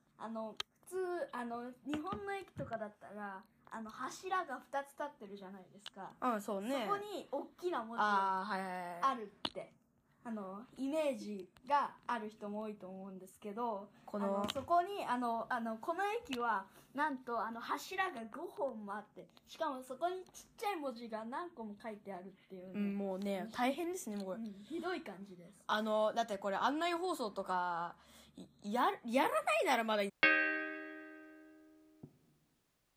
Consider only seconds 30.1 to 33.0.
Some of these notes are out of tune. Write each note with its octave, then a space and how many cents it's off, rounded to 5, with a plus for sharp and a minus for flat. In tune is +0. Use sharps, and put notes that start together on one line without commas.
D#4 +0 G4 +0 C#5 -30